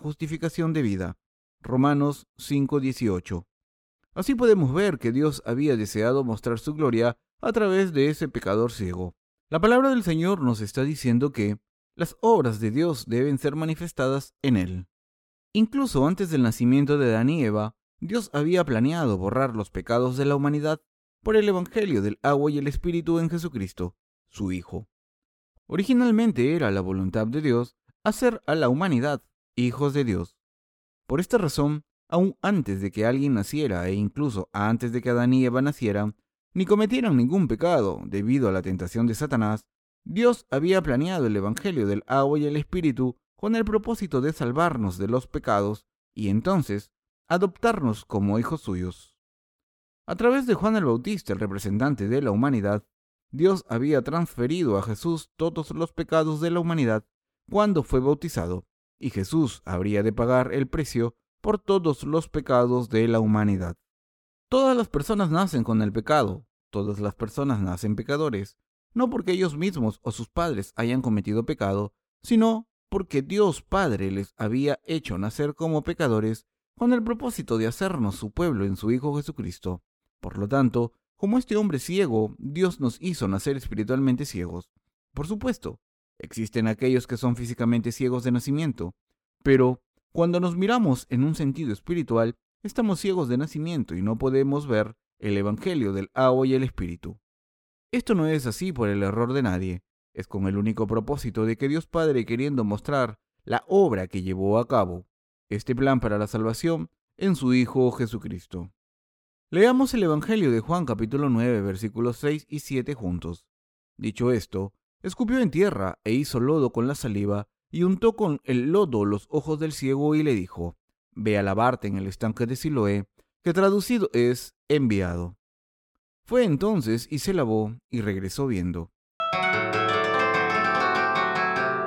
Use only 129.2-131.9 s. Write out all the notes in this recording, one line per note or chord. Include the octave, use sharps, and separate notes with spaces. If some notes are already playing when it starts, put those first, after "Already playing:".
Already playing: E5
F#3
F#5
A2
A2 E5
A2 D5
D5
C4
C5
F#3 C5
A3 A4
G4
C4
F#4
C4 G4
F#3 F#4
F#3 E4
C3 G4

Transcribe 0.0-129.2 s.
justificación de vida. Romanos 5:18. Así podemos ver que Dios había deseado mostrar su gloria a través de ese pecador ciego. La palabra del Señor nos está diciendo que las obras de Dios deben ser manifestadas en él. Incluso antes del nacimiento de Adán y Eva, Dios había planeado borrar los pecados de la humanidad por el Evangelio del agua y el Espíritu en Jesucristo, su Hijo. Originalmente era la voluntad de Dios hacer a la humanidad hijos de Dios. Por esta razón, aún antes de que alguien naciera e incluso antes de que Adán y Eva nacieran, ni cometieran ningún pecado debido a la tentación de Satanás, Dios había planeado el Evangelio del agua y el Espíritu con el propósito de salvarnos de los pecados y entonces adoptarnos como hijos suyos. A través de Juan el Bautista, el representante de la humanidad, Dios había transferido a Jesús todos los pecados de la humanidad cuando fue bautizado, y Jesús habría de pagar el precio por todos los pecados de la humanidad. Todas las personas nacen con el pecado, todas las personas nacen pecadores, no porque ellos mismos o sus padres hayan cometido pecado, sino porque Dios Padre les había hecho nacer como pecadores con el propósito de hacernos su pueblo en su Hijo Jesucristo. Por lo tanto, como este hombre ciego, Dios nos hizo nacer espiritualmente ciegos. Por supuesto, existen aquellos que son físicamente ciegos de nacimiento, pero cuando nos miramos en un sentido espiritual, estamos ciegos de nacimiento y no podemos ver el Evangelio del agua y el Espíritu. Esto no es así por el error de nadie, es con el único propósito de que Dios Padre queriendo mostrar la obra que llevó a cabo, este plan para la salvación, en su Hijo Jesucristo. Leamos el Evangelio de Juan capítulo 9 versículos 6 y 7 juntos. Dicho esto, escupió en tierra e hizo lodo con la saliva y untó con el lodo los ojos del ciego y le dijo, Ve a lavarte en el estanque de Siloé, que traducido es enviado. Fue entonces y se lavó y regresó viendo.